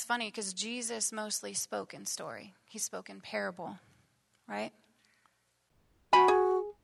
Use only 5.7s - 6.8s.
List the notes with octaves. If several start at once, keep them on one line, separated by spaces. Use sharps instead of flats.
F#4 G#5 B5
G#4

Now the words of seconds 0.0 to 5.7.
funny because Jesus mostly spoke in story, he spoke in parable, right?